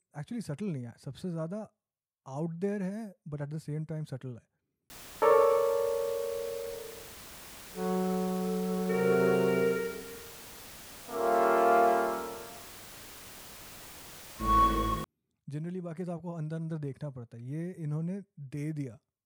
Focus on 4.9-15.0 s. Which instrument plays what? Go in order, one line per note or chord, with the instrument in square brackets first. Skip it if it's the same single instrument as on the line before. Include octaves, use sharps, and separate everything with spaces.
[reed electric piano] A4 A#4 C#5 D5
[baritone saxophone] F#3 [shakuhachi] A4
[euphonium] C3 [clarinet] A#4
[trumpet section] G3 A#3 C#4 F4 A4 E5
[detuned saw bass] G#1 [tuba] A2 [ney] C#6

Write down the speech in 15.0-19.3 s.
जनरली बाकी तो आपको अंदर अंदर देखना पड़ता है। ये इन्होंने दे दिया